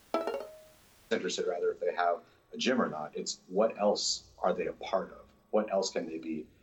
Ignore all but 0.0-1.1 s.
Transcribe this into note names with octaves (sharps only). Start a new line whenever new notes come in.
E4
E5
A#4
C#5
D#5